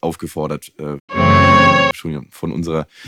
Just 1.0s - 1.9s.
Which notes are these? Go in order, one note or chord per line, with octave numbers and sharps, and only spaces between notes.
F#2 C#3 E3 A3 C4 C#5